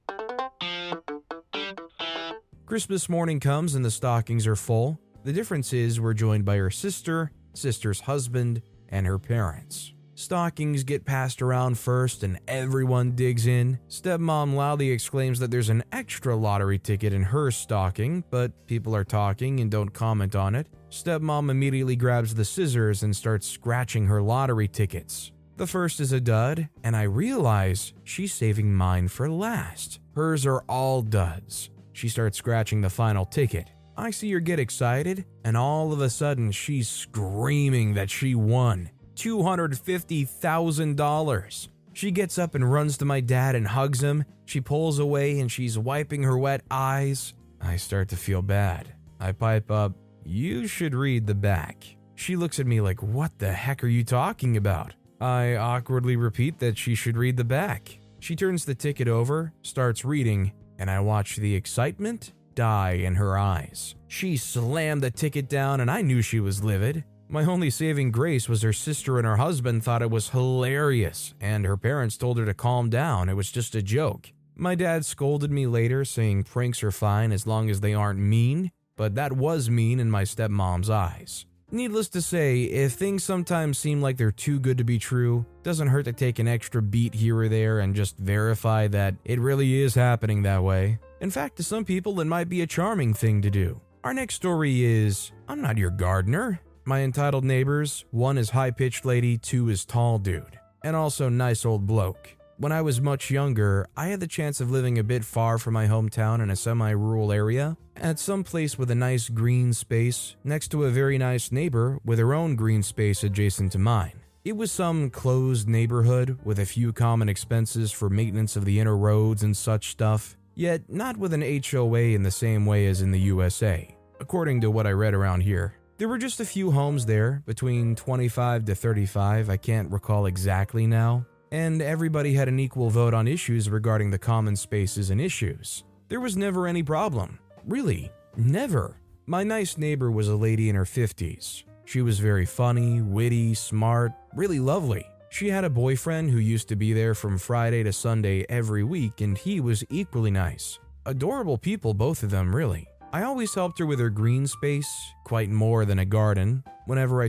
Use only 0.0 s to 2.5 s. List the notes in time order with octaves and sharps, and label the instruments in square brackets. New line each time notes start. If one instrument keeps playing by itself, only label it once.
[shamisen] G3
A3
B3
C4
[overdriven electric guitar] F3
[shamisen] E3
D3
E3
[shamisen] D3 [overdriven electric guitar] G3
[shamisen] E3
[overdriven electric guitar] E3 [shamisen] F3
[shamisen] G3
A3